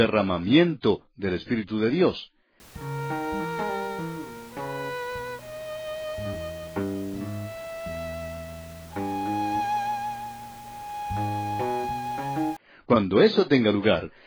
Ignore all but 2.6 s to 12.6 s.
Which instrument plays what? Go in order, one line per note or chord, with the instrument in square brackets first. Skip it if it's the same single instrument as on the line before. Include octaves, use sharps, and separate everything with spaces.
[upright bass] D#3
[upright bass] C#3 [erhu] A#4
[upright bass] D#3
G3
E3
G#3
G3
E3
A#2
[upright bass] C#3 [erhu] B4
[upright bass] B2
[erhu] D#5
[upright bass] G#2
G2
E2
G2
A#2
[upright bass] G#2 [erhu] E5
[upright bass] E2
[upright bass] G2 [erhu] G#5
[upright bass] G#2
A#2
[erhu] G#5
[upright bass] G2
G#2
B2
B2
C#3
D#3